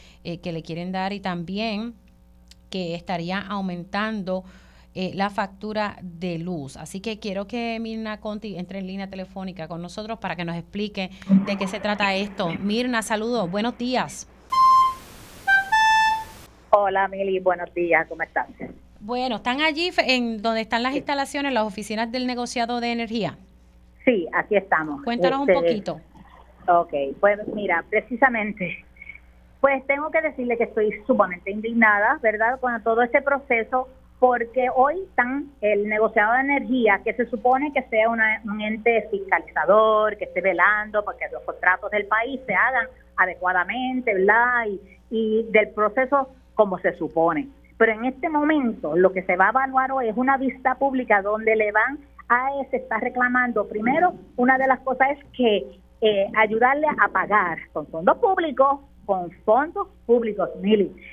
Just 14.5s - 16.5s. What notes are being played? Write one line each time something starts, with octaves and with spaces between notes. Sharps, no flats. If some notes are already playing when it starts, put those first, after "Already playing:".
C6
G5
A5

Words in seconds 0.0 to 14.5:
eh, que le quieren dar y también que estaría aumentando eh, la factura de luz. Así que quiero que Mirna Conti entre en línea telefónica con nosotros para que nos explique de qué se trata esto. Mirna, saludos, buenos días.